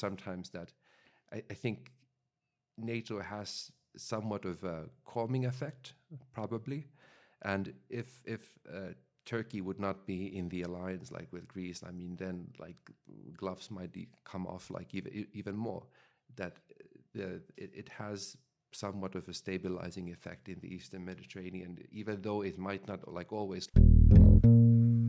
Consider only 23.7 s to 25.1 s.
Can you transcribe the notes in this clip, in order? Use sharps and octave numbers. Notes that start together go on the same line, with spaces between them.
D#1
E1 E2 G#2
A#2